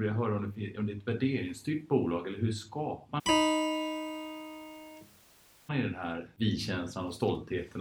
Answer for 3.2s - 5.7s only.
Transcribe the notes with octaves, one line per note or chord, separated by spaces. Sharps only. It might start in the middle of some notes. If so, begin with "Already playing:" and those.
D#4 B5